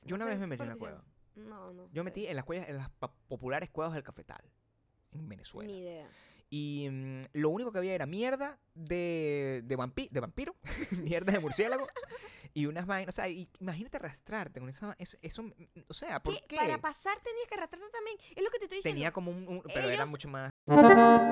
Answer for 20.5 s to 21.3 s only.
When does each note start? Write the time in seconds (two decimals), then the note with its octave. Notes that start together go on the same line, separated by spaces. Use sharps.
20.69 D3
20.76 D4
20.82 A#3
20.89 G4
20.95 A#3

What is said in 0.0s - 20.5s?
Yo no una sé, vez me ¿qué metí en una cueva. No, no. Yo sé. metí en las cuevas, en las populares cuevas del cafetal, en Venezuela. Ni idea. Y mm, lo único que había era mierda de, de, vampi- de vampiro, mierda de murciélago y unas vainas. O sea, y imagínate arrastrarte con esa. Eso, eso, mm, o sea, ¿por ¿Qué? qué? Para pasar tenías que arrastrarte también. Es lo que te estoy diciendo. Tenía como un. un- pero era mucho más.